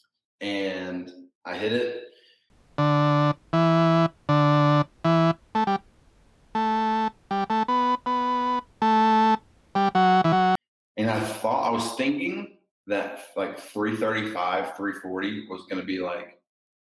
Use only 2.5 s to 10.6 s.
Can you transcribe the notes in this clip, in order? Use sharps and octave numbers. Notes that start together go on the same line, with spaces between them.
D3
E3
D3
E3
A3
G3
A3
G3
A3
B3
B3
A3
G3
F#3
E3
F#3